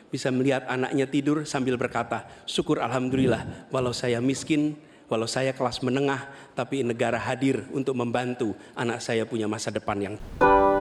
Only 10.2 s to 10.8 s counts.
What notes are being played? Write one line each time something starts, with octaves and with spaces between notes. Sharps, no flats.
G3 D4 B4